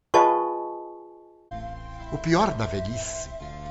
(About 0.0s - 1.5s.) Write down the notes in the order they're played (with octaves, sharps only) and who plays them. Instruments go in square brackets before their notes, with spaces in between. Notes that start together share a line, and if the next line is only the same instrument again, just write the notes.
[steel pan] F4 G#4 B4 [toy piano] D#5 A5 C#6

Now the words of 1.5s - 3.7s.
O pior da velhice